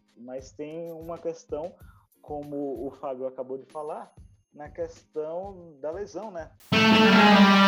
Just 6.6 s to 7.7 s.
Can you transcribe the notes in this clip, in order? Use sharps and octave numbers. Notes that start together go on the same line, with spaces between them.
A3
A3
G3
A3
G#3
G3